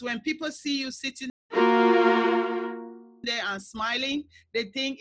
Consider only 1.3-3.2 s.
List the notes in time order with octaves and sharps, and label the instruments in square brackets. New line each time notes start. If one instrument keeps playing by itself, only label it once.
[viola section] A#3 F4 F#4 A#4